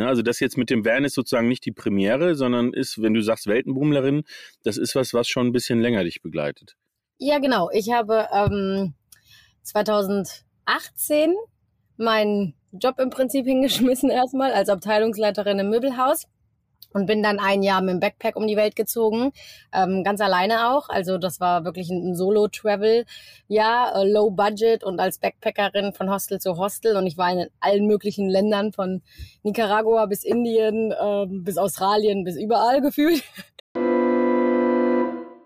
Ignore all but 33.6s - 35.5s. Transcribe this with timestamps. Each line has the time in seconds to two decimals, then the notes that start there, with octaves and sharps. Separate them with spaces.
33.75 B3 D4 E4 F4 B4 C5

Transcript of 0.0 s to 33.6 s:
Ne? Also das jetzt mit dem Van ist sozusagen nicht die Premiere, sondern ist, wenn du sagst Weltenbummlerin, das ist was, was schon ein bisschen länger dich begleitet. Ja, genau. Ich habe ähm, 2018 meinen Job im Prinzip hingeschmissen erstmal als Abteilungsleiterin im Möbelhaus und bin dann ein Jahr mit dem Backpack um die Welt gezogen, ähm, ganz alleine auch. Also das war wirklich ein, Solo-Travel, ja, äh, Low Budget und als Backpackerin von Hostel zu Hostel und ich war in allen möglichen Ländern von Nicaragua bis Indien, äh, bis Australien, bis überall gefühlt.